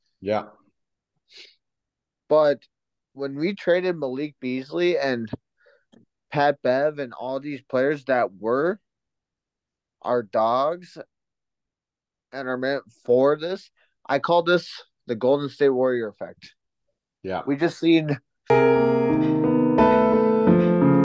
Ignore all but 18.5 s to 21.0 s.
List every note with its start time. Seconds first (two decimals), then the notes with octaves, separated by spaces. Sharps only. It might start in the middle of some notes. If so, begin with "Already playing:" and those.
Already playing: C3 G#4 A#4
18.74 A#3
19.09 D#3
19.44 B3
19.78 A3 A4 B4
20.12 A3
20.47 F3
20.82 C#3